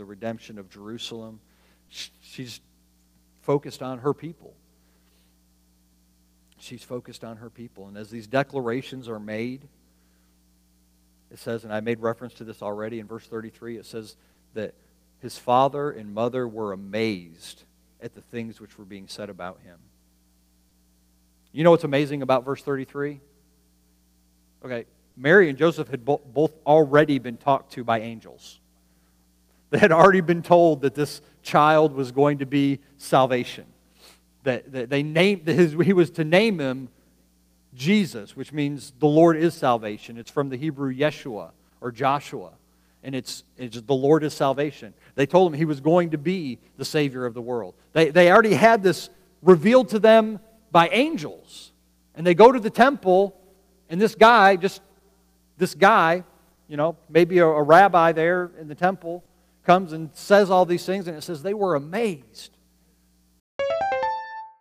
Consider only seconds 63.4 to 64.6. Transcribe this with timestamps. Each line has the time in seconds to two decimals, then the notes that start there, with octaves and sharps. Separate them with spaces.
63.59 C#5
63.70 E5
63.81 G5
63.92 C5
64.03 A5